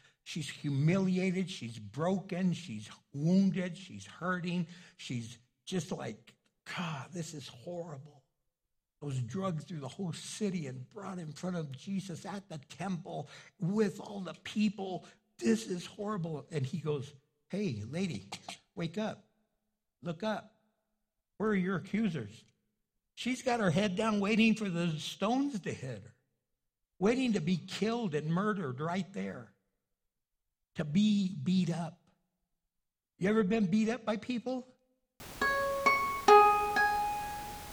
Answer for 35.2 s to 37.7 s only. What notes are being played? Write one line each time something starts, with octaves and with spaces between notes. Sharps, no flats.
C#5
C#6
G#4
G#5